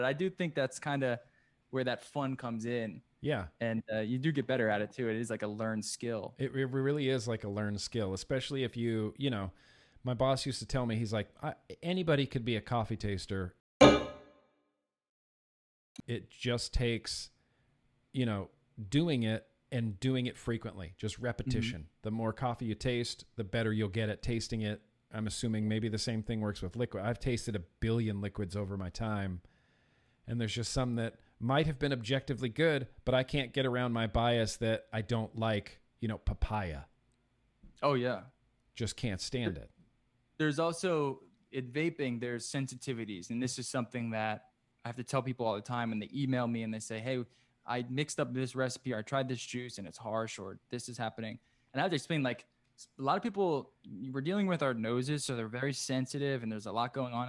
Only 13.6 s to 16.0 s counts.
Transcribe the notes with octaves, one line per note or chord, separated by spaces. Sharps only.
C4 D4 G#4